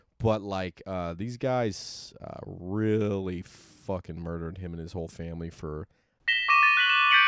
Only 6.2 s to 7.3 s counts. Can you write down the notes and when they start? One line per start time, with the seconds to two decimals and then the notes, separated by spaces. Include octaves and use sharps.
6.28 A#6 B6 E7 G7
6.48 C#6 D6 A#6 D#7 E7
6.63 A6 D#7
6.77 F#6 B6 F#7
6.90 E7
7.11 G6 A6 B6 C#7 D7 F#7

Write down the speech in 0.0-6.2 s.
But like uh, these guys uh, really fucking murdered him and his whole family for